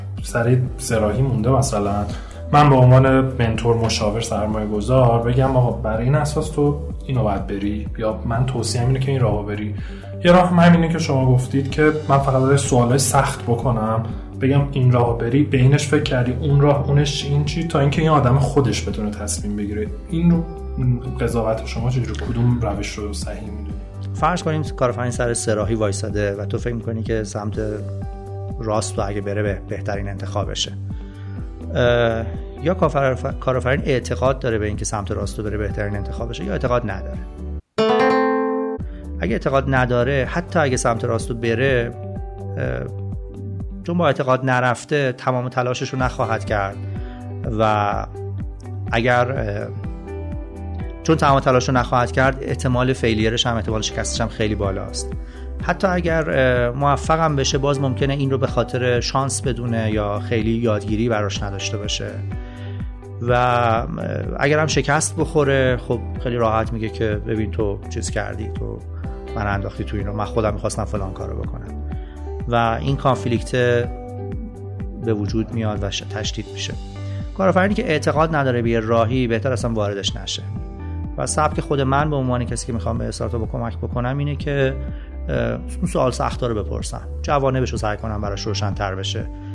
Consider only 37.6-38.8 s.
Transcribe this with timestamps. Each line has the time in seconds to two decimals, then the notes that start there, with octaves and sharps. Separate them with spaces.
37.78 A3
37.89 B3
37.99 C4
38.10 C4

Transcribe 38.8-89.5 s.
اگه اعتقاد نداره حتی اگه سمت راست رو بره چون با اعتقاد نرفته تمام تلاشش رو نخواهد کرد. و اگر چون تمام تلاش رو نخواهد کرد احتمال فیلیرش هم احتمال شکستش هم خیلی بالاست. حتی اگر موفقم بشه باز ممکنه این رو به خاطر شانس بدونه یا خیلی یادگیری براش نداشته باشه. و اگر هم شکست بخوره خب خیلی راحت میگه که ببین تو چیز کردی تو من انداختی تو این رو من خودم می‌خواستم فلان کارو بکنم. و این کانفلیکت به وجود میاد و تشدید میشه. کارآفرینی که اعتقاد نداره به راهی بهتر اصلا واردش نشه. و سبک خود من به عنوان کسی که می‌خوام به استارتاپ کمک بکنم اینه که اون سوال سخت رو بپرسم جوانبش رو سعی کنم براش روشنتر بشه.